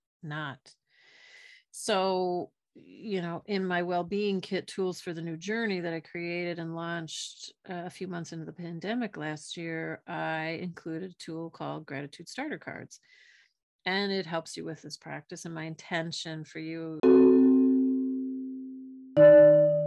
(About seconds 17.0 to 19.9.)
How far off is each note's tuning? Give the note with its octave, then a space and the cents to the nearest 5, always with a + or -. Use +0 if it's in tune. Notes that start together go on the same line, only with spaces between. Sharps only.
C4 +0 F#4 +10 A4 +0
D#3 +0 D#4 +0 D5 +0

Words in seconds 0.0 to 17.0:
not. So you know in my well-being kit tools for the new journey that i created and launched uh, a few months into the pandemic last year i included a tool called gratitude starter cards. And it helps you with this practice. And my intention for you